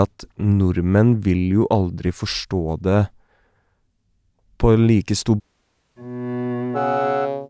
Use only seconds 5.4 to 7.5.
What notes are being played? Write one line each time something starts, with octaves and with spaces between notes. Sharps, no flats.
B2
C#3 G#4 F#5 E6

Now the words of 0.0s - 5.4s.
at nordmenn vil jo aldri forstå det på like stor